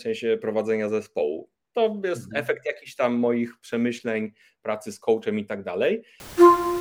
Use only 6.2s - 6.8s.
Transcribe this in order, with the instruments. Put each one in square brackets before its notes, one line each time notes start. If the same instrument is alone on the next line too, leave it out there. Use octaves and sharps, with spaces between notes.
[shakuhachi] F4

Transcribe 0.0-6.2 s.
sensie prowadzenia zespołu. To jest mhm. efekt jakichś tam moich przemyśleń, pracy z coachem i tak dalej.